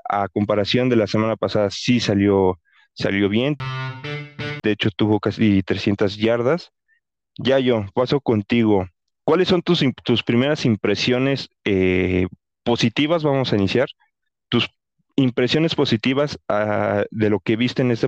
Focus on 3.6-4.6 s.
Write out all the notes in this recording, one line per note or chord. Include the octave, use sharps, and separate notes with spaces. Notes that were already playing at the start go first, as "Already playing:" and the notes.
Already playing: C3
D3
D3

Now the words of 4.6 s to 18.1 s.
de hecho tuvo casi 300 yardas. Ya yo, paso contigo. ¿Cuáles son tus, tus primeras impresiones eh, positivas? Vamos a iniciar. Tus impresiones positivas uh, de lo que viste en este